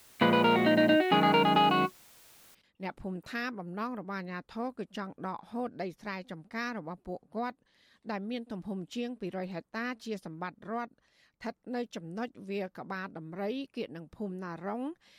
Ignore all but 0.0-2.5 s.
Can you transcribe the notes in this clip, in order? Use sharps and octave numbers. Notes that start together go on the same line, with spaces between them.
A#2 F3 G#3 B4
B4
A#4
F#4
D#4
D#4
D#4
F#4
F#2 D#3 G#3 G#4
G#4
A#4
G#4
G#4
F#4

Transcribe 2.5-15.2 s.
អ្នកភូមិថាបំណងរបស់អាជ្ញាធរគឺចង់ដកហូតដីស្រែចម្ការរបស់ពួកគាត់ ដែលមានទំហំជាង200ហិកតាជាសម្បត្តិរដ្ឋស្ថិតនៅចំណុចវាលក្បាលដំរីគៀកនឹងភូមិណារុង